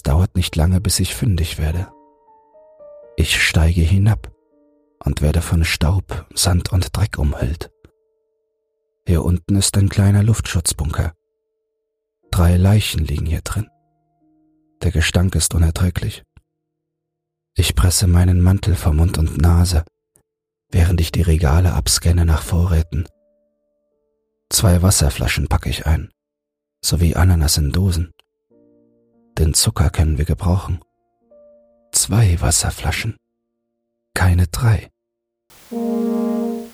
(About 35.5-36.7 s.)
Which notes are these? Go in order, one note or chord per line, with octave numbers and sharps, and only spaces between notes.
G#3 A#3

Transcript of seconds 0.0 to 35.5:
dauert nicht lange, bis ich fündig werde. Ich steige hinab und werde von Staub, Sand und Dreck umhüllt. Hier unten ist ein kleiner Luftschutzbunker. Drei Leichen liegen hier drin. Der Gestank ist unerträglich. Ich presse meinen Mantel vor Mund und Nase, während ich die Regale abscanne nach Vorräten. Zwei Wasserflaschen packe ich ein, sowie Ananas in Dosen. Den Zucker können wir gebrauchen. Zwei Wasserflaschen, keine drei.